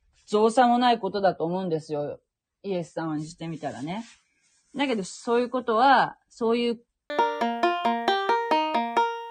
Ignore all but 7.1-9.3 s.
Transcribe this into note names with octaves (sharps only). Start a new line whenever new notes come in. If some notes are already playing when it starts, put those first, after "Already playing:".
Already playing: D4
A#4
A#3
F4
A#3
G4
A#4
D#4
A#3
A#4